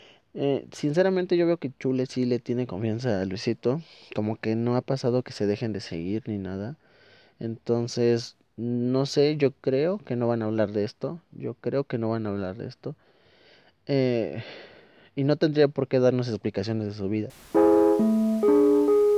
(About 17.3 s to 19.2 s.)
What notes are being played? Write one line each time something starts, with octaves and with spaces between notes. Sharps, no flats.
E4 G#4 C5 G#5
A3
G#4
D4
G#4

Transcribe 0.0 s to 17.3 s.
Eh, sinceramente yo veo que Chule sí le tiene confianza a Luisito. Como que no ha pasado que se dejen de seguir ni nada. Entonces, no sé, yo creo que no van a hablar de esto. Yo creo que no van a hablar de esto. Eh, y no tendría por qué darnos explicaciones de su vida.